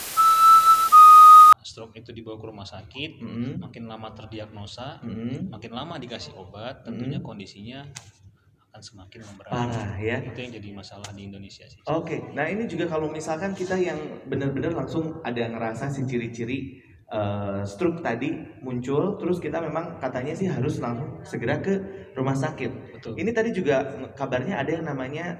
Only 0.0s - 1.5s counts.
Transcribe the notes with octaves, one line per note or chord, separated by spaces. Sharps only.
E6
D#6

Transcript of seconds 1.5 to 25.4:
stroke itu dibawa ke rumah sakit, makin lama terdiagnosa, makin lama dikasih obat, tentunya kondisinya akan semakin memberat. parah ya Itu yang jadi masalah di Indonesia sih. Oke, nah ini juga kalau misalkan kita yang benar-benar langsung ada ngerasa si ciri-ciri eh, stroke tadi muncul, terus kita memang katanya sih harus langsung segera ke rumah sakit. Betul. Ini tadi juga kabarnya ada yang namanya